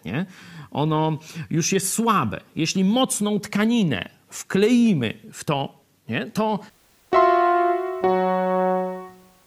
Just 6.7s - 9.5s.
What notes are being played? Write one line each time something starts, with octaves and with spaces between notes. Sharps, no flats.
F4 F#4 E5 C6
F#3 F#4